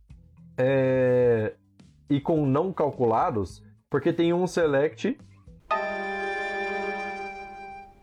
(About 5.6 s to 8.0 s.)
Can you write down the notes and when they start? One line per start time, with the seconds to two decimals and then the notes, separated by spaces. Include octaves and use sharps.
5.71 G3 G#3 F4 D#5 E5 G5 A5 A6